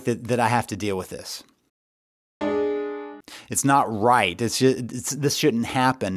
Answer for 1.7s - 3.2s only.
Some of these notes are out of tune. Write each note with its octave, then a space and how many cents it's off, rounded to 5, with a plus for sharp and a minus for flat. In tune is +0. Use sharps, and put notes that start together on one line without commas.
G#3 +0 D4 +0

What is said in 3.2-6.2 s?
It's not right. It's, just, it's, this shouldn't happen.